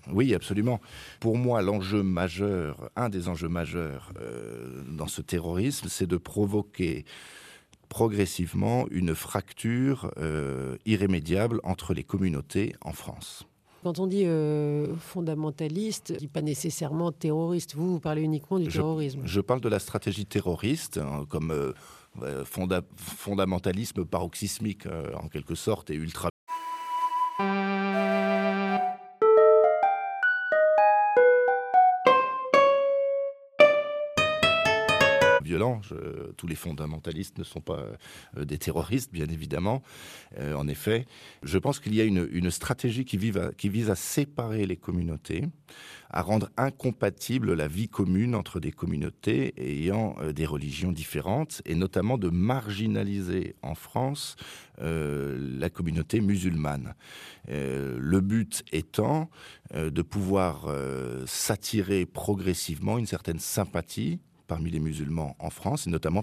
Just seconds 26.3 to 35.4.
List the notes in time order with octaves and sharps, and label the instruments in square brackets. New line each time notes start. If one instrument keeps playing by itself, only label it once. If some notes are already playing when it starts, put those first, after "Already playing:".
[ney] B5
[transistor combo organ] G3
[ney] E5
F#5
[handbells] A4
D#5
F5
G5
F#6
D#5
G#5
B4
G5
F#5
[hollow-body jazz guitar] C5
C#5
D5
[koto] D#5
E5
A4
D#5
C#5
B4